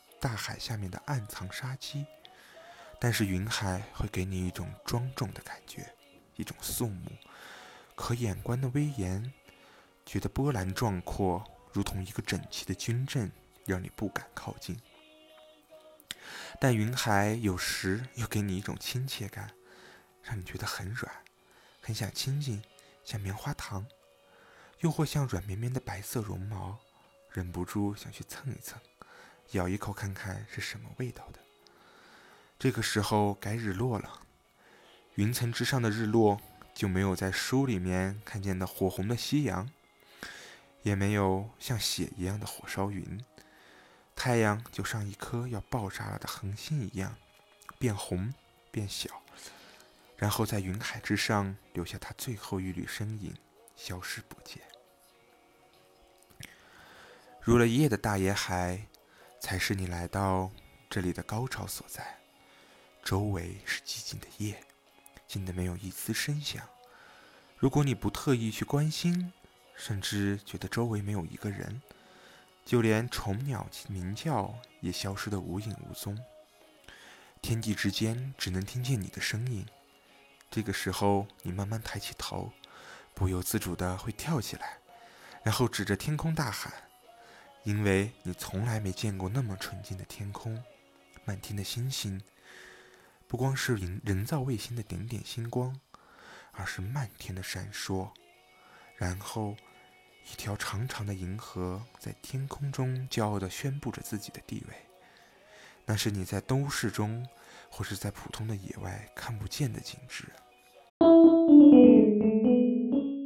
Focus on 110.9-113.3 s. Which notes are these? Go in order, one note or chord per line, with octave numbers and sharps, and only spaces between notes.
E4
E4
D4
C#4
B3
A3
G#3
A3
B3
C#4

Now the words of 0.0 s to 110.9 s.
大海下面的暗藏杀机。但是云海会给你一种庄重的感觉，一种肃穆、可眼观的威严，觉得波澜壮阔，如同一个整齐的军阵，让你不敢靠近。但云海有时又给你一种亲切感。让你觉得很软，很想亲近，像棉花糖，又或像软绵绵的白色绒毛，忍不住想去蹭一蹭，咬一口看看是什么味道的。这个时候该日落了，云层之上的日落就没有在书里面看见的火红的夕阳，也没有像血一样的火烧云，太阳就像一颗要爆炸了的恒星一样，变红变小。然后在云海之上留下它最后一缕身影，消失不见。入了夜的大野海，才是你来到这里的高潮所在。周围是寂静的夜，静的没有一丝声响。如果你不特意去关心，甚至觉得周围没有一个人，就连虫鸟鸣叫也消失得无影无踪。天地之间只能听见你的声音。这个时候，你慢慢抬起头，不由自主的会跳起来，然后指着天空大喊，因为你从来没见过那么纯净的天空，满天的星星，不光是人人造卫星的点点星光，而是漫天的闪烁。然后，一条长长的银河在天空中骄傲地宣布着自己的地位，那是你在都市中。或是在普通的野外看不见的景致，